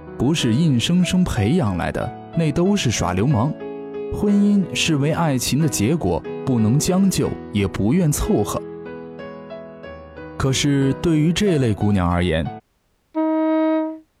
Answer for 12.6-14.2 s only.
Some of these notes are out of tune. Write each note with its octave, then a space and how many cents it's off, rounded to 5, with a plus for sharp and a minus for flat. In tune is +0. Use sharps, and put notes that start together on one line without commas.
D#4 +25